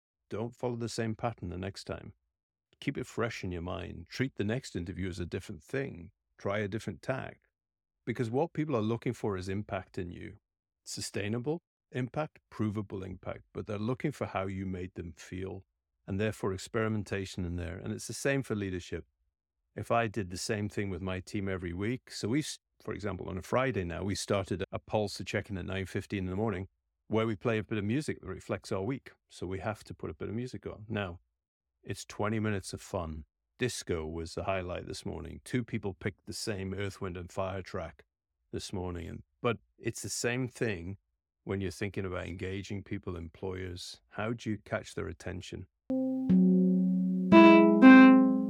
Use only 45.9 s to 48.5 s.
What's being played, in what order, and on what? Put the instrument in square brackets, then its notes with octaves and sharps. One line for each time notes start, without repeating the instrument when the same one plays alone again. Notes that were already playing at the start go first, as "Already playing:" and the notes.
Already playing: [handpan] C4
F#3
[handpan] G#3 [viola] E4
[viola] C4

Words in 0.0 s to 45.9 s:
don't follow the same pattern the next time keep it fresh in your mind. Treat the next interview as a different thing. Try a different tack. Because what people are looking for is impact in you sustainable impact, provable impact, but they're looking for how you made them feel and therefore experimentation in there. And it's the same for leadership. If I did the same thing with my team every week, so we, for example, on a Friday now, we started a pulse to check in at 9.15 in the morning where we play a bit of music that reflects our week. So we have to put a bit of music on. Now, it's 20 minutes of fun. Disco was the highlight this morning. Two people picked the same Earth, Wind, and Fire track this morning. And, but it's the same thing when you're thinking about engaging people, employers. How do you catch their attention?